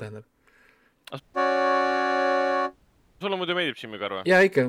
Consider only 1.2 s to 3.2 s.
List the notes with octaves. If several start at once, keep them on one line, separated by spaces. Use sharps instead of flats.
C#4 F#4 C#5 D5